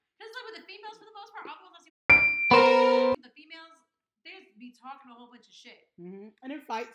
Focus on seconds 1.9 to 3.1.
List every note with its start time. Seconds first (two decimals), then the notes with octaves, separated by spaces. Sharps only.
2.10 D7
2.51 B3 A#4 C5 B5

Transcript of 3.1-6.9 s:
with the females, they be talking a whole bunch of shit. Mm-hmm. and they fight